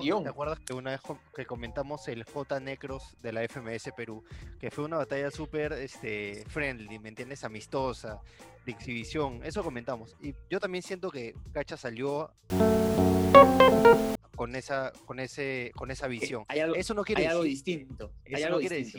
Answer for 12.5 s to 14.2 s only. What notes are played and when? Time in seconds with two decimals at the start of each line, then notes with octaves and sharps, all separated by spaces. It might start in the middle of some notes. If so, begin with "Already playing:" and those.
Already playing: F#2
12.60 A3
12.98 F#2
13.35 C4 C#5
13.60 C5
13.72 A3
13.85 A#4